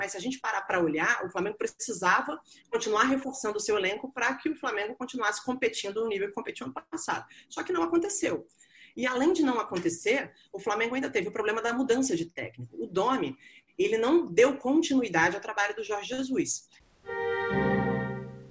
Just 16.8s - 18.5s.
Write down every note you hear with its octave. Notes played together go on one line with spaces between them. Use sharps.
G4 A#4
D2 C3 G3